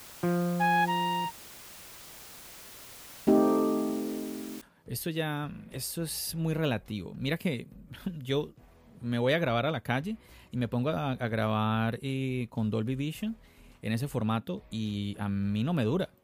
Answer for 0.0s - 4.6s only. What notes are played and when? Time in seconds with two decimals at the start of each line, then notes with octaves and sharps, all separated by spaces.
0.23 F3
0.59 G#5
0.87 A#5
3.27 A3 C4 D#4 G4